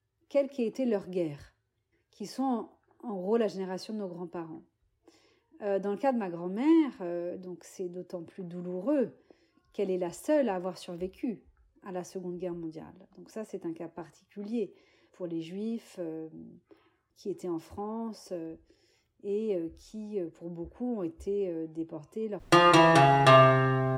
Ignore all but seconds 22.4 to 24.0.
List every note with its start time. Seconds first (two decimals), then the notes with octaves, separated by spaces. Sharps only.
22.52 F3
22.73 E3
22.95 C#3
23.26 C3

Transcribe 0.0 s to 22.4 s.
quelle qu'ait été leur guerre, qui sont en, gros la génération de nos grands-parents. Euh, dans le cas de ma grand-mère, euh, donc c'est d'autant plus douloureux qu'elle est la seule à avoir survécu à la Seconde Guerre mondiale. Donc ça, c'est un cas particulier pour les Juifs euh, qui étaient en France et qui, pour beaucoup, ont été déportés, leur